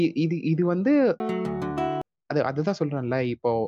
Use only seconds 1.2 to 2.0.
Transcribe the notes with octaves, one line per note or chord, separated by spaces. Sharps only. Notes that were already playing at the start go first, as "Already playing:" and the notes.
Already playing: A3 F#4
F#3
D2
D3
E4 F#4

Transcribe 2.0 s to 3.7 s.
அது அதுதான் சொல்றேன்ல இப்போ